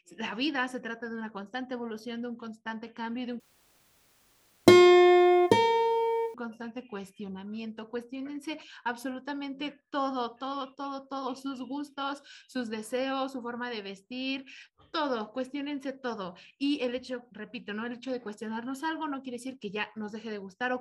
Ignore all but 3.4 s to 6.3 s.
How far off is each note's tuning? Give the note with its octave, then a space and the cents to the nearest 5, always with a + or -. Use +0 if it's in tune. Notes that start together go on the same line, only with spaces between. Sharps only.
F4 +35
A#4 -30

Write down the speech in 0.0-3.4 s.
La vida se trata de una constante evolución, de un constante cambio y de un